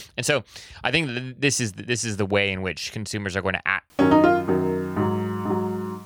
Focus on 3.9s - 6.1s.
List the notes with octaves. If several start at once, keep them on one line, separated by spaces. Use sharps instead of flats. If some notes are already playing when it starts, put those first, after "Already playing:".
F#2 D#3 F#3 C#4
D#4
F4
F#2 D#3 F#3
G#2 F#3
G#2 F#3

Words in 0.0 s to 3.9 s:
And so I think this is this is the way in which consumers are going to a-